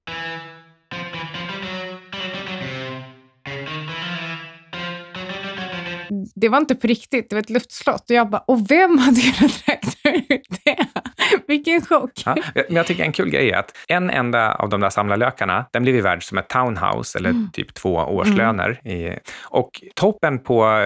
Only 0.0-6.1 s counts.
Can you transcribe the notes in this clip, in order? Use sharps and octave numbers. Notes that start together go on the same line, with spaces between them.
E3
F3
E3
F3
G3
F#3
G3
F#3
G3
F#3
C3
C#3
D#3
E3
F3
E3
F3
F#3
G3
G3
F#3
F3
F3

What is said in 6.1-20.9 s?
det var inte på riktigt, det var ett luftslott. Och jag bara, och vem hade kunnat räkna ut det? Vilken chock. Ja, men jag tycker en kul grej är att en enda av de där samlarlökarna, den blev ju värd som ett townhouse eller mm. typ två årslöner. Mm. I, och toppen på